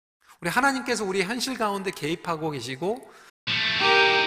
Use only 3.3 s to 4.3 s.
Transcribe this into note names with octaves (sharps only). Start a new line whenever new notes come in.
F3 A3
D#4 E4 G4 A#4